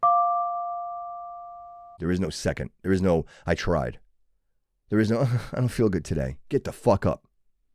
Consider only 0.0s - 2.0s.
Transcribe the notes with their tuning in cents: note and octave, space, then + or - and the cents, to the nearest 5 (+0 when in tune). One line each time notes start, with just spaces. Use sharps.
F5 +0 D6 +0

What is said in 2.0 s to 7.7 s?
There is no second. There is no I tried. There is no I don't feel good today. Get the fuck up.